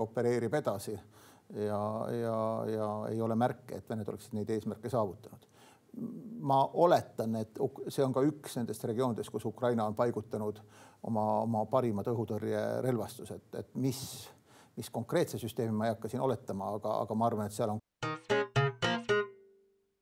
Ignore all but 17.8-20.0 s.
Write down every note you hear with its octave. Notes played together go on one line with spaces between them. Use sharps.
D#3
G#3 C#4
C#3
F3 A#3
G#3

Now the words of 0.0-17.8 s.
opereerib edasi ja, ja, ja ei ole märke, et Vened oleksid neid eesmärke saavutanud. ma oletan, et see on ka üks nendest regioonidest, kus Ukraina on paigutanud oma, oma parimad õhutõrjerelvastused, et mis, mis konkreetse süsteemi ma ei hakka siin oletama, aga, aga ma arvan, et seal on